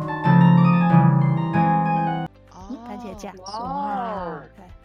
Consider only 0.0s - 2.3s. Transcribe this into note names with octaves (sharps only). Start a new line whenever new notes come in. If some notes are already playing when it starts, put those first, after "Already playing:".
Already playing: D#3 F#3 D4 C6
A5
C#3 F3 A3 C4 A5
A#5
D6
D#6
A5
G#5
C#3 E3 G3
C6
A#5
E3 G#3 C4 G#5
G#5
G5
F#5